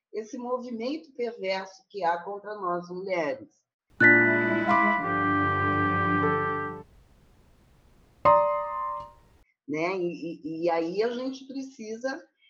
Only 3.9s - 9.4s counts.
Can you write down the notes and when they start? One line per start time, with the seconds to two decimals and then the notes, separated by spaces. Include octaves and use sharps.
4.00 A#2 G#3 D4 E4 F#6 A6 B6
4.68 F5 B5 C6 D6
5.04 G2 D3 F3 G4
6.23 A4
8.25 D5 A#5 C6 D#6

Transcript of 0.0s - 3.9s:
esse movimento perverso que há contra nós mulheres.